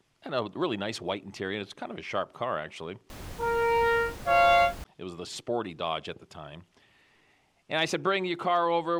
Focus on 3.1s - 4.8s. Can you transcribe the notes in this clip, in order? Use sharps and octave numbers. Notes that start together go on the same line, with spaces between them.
A#4
F3 C#5 F5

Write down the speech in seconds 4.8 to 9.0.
It was the sporty Dodge at the time. And I said, Bring your car over.